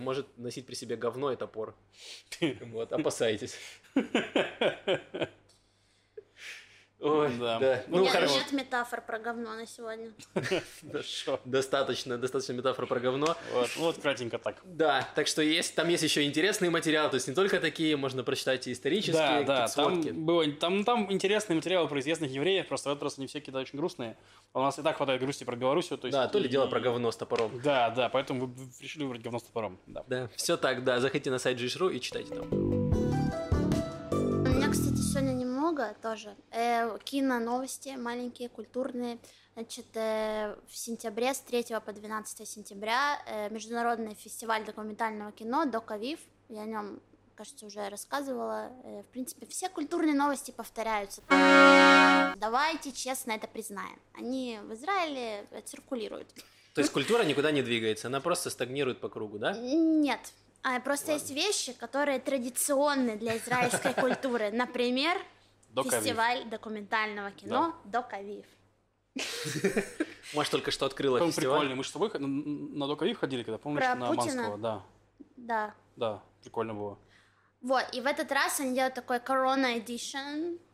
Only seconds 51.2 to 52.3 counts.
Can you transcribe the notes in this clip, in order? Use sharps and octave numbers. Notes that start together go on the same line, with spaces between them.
F#3 C#4 D#4